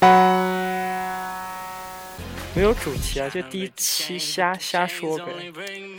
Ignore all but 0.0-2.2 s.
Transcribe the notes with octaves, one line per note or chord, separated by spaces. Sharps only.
F#3 F#5 B5